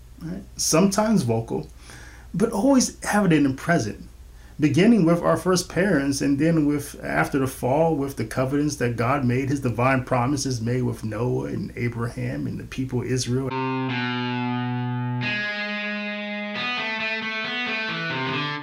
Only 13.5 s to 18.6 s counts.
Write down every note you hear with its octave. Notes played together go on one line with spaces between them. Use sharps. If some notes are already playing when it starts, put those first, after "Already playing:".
Already playing: C3
B2
G#3
B3
A3
A3
A3
B3
A3
E3
C3
E3
D3